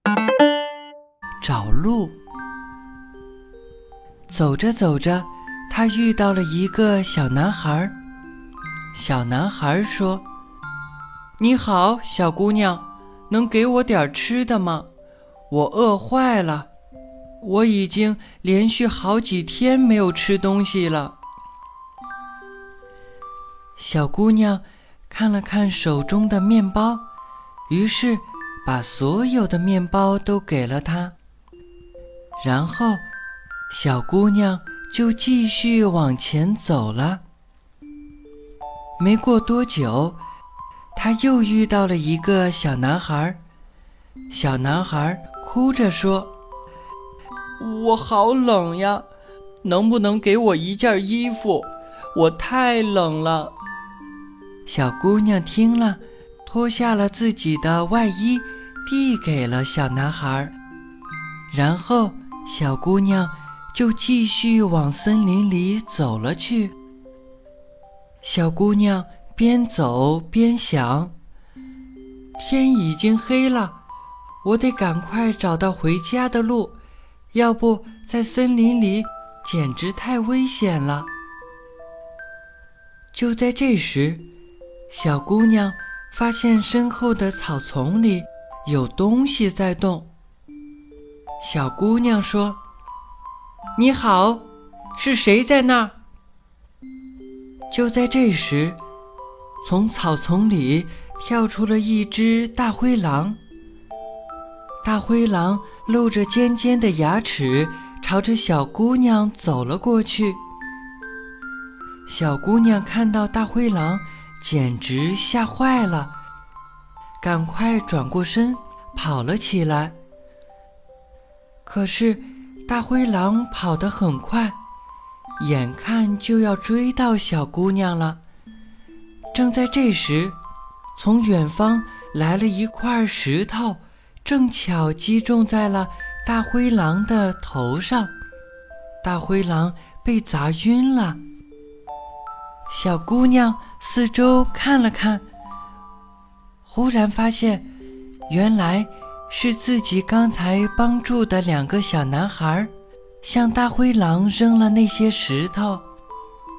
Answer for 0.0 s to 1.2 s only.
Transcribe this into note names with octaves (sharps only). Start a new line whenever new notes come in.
G#3
A3
C5
D4